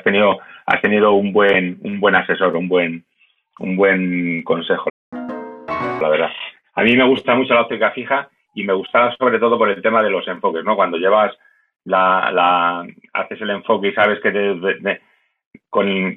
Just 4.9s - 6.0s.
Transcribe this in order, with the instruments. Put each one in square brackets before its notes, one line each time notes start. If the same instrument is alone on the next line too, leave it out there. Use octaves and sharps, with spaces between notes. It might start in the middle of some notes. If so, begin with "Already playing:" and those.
[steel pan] B3 D#4 F5
A3 D#4 C5
[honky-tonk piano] F1 D#2 [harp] E5 C6 C#6
[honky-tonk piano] B2 F#4 D5 [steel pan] C#4 D4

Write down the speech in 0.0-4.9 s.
tenido, has tenido un buen, un buen asesor, un buen, un buen consejo,